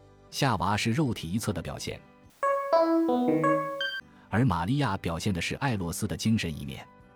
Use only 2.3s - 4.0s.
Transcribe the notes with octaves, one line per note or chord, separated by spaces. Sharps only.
C#5
E4
B3
D#3
C#5
G6